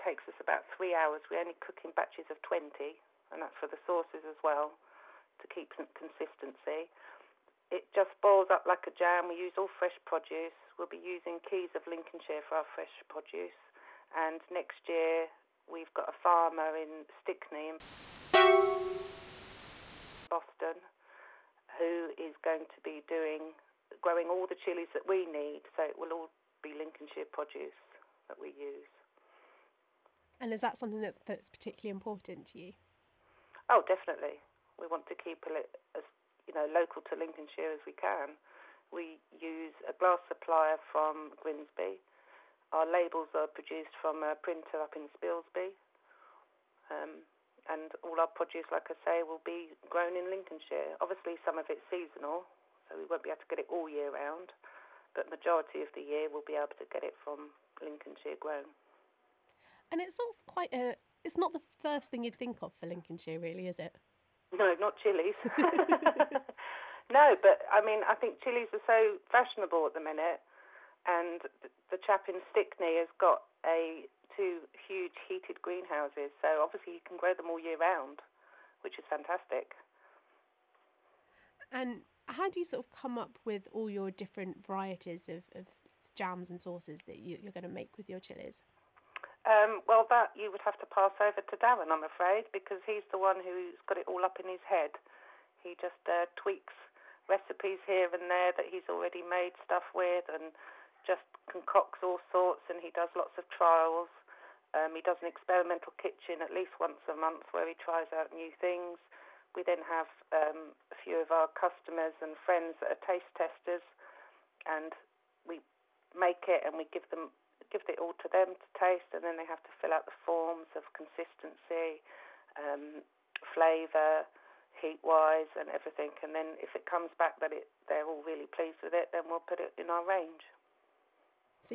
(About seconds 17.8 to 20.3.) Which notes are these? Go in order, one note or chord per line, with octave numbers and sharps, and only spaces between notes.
F#4 G4 E5 C#6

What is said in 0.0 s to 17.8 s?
takes us about three hours. We only cook in batches of 20, and that's for the sauces as well to keep consistency. It just boils up like a jam. We use all fresh produce. We'll be using Keys of Lincolnshire for our fresh produce. And next year, we've got a farmer in Stickney in